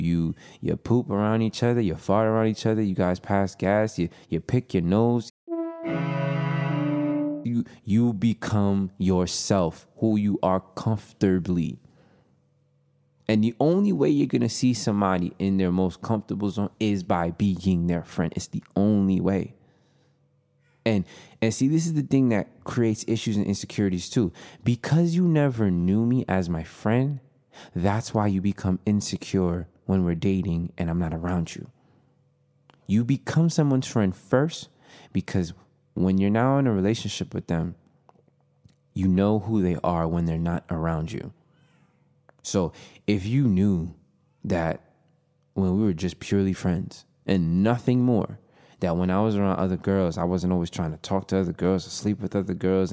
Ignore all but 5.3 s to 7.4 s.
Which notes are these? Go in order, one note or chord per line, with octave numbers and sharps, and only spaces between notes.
E4
C#3 E3 C#4
D4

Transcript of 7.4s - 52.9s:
You you become yourself, who you are comfortably. And the only way you're gonna see somebody in their most comfortable zone is by being their friend. It's the only way. And and see, this is the thing that creates issues and insecurities too. Because you never knew me as my friend, that's why you become insecure when we're dating and I'm not around you. You become someone's friend first because when you're now in a relationship with them, you know who they are when they're not around you. So if you knew that when we were just purely friends and nothing more, that when I was around other girls, I wasn't always trying to talk to other girls or sleep with other girls.